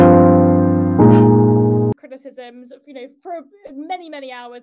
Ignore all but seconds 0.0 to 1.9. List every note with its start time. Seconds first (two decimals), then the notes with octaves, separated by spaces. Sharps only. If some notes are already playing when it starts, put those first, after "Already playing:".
Already playing: G2 F3 C4 F4 C5
0.99 A#2 G#3 D#4